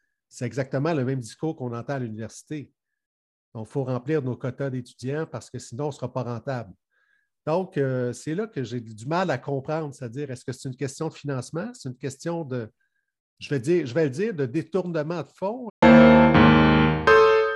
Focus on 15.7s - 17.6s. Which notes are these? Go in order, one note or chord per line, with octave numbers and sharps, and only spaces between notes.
D#2 A#3 E4 C5 C#5 A5
D#2 G#2 C#5
A4 C#5 C6 D#6 G6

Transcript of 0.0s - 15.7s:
c'est exactement le même discours qu'on entend à l'université. Donc, il faut remplir nos quotas d'étudiants parce que sinon, on ne sera pas rentable. Donc, euh, c'est là que j'ai du mal à comprendre, c'est-à-dire, est-ce que c'est une question de financement? C'est une question de, je vais, dire, je vais le dire, de détournement de fonds.